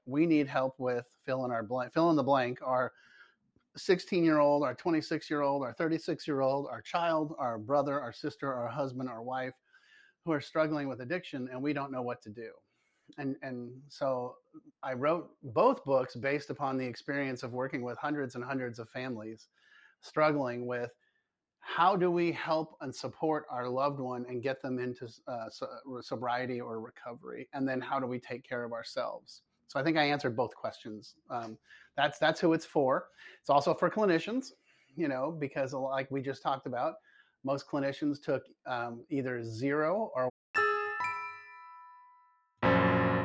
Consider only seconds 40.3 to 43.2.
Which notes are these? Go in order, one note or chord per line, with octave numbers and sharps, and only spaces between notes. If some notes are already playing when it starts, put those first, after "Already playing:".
G#4 E6 A6 E7
B5 D7
A#1 F#2 C5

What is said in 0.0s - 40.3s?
we need help with fill in our blank fill in the blank. Our 16 year old our 26 year old our 36 year old our child our brother our sister our husband our wife who are struggling with addiction and we don't know what to do and and so i wrote both books based upon the experience of working with hundreds and hundreds of families struggling with how do we help and support our loved one and get them into uh, sobriety or recovery? And then how do we take care of ourselves? So i think i answered both questions. Um, that's that's who it's for. It's also for clinicians you know because like we just talked about most clinicians took um, either zero or